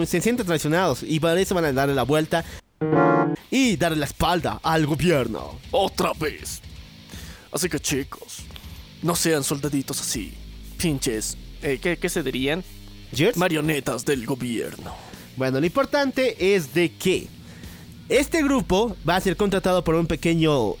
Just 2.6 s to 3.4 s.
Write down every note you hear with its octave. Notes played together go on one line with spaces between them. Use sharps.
D#3
D3 E3 F#3 A#3 C#4 F4